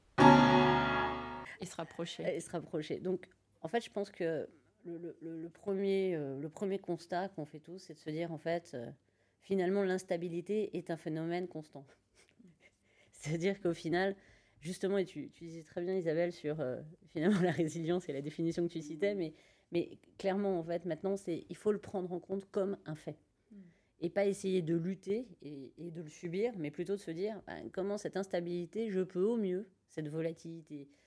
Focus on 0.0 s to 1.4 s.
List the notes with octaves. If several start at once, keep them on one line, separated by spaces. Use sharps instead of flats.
D2 B2 C#4 A5 A#5